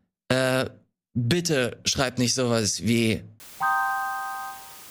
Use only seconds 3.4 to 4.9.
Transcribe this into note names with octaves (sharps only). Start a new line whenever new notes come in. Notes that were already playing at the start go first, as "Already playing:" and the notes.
G5 A#5 C6 D#6 G6